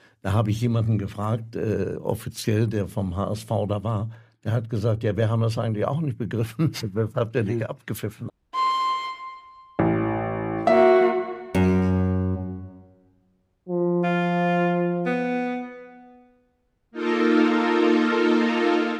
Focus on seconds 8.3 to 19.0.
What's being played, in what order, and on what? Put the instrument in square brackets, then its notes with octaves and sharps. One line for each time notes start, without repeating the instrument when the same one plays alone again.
[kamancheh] C6
[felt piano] A1
[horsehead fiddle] A#3 F#4 [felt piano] E5
[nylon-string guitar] F#2
[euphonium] F3
[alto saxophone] F4
B3
[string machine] A#3 D#4 F4 A4 A#4